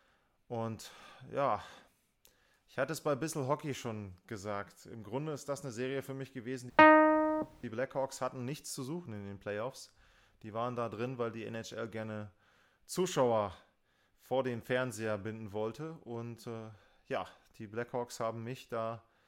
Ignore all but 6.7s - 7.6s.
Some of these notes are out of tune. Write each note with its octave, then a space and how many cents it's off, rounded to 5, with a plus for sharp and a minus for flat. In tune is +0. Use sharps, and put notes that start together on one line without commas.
D#4 -10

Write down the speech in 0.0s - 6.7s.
Und ja, ich hatte es bei Bissell Hockey schon gesagt. Im Grunde ist das eine Serie für mich gewesen.